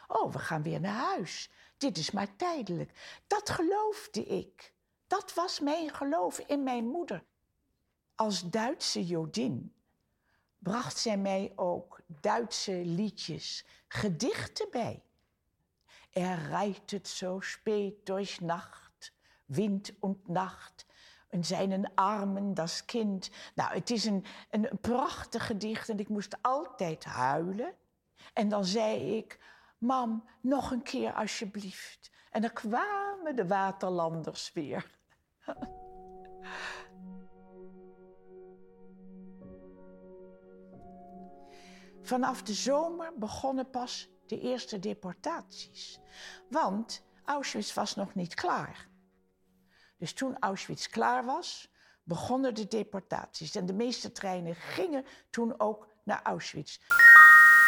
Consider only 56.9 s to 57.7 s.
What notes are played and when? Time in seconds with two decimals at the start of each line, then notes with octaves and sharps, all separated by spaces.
56.91 F6
56.99 A#6
57.08 G6
57.16 D#6